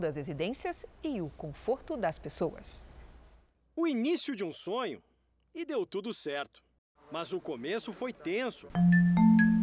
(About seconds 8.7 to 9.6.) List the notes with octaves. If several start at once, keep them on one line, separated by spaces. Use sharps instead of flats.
F3
A6
A3
G#6